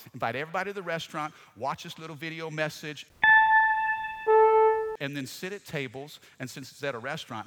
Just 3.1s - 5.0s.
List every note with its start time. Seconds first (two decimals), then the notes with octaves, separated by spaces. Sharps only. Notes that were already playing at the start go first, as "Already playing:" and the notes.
3.24 A5
4.28 A4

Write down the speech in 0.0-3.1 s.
invite everybody to the restaurant, watch this little video message,